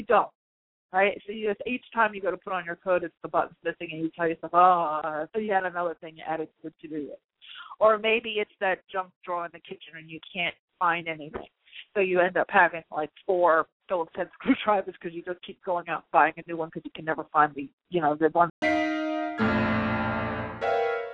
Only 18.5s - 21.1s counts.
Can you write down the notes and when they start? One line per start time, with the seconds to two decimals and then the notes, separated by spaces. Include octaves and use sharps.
18.62 D#4 D#5 F5 B6 C7 D7
19.38 A#1 F2 A2 A3 F6 G#6
20.61 A#4 B4 C#5 E5 F5 G5